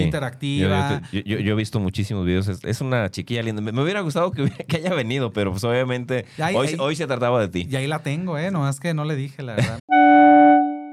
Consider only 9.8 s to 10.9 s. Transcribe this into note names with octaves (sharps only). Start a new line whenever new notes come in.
D4 F#5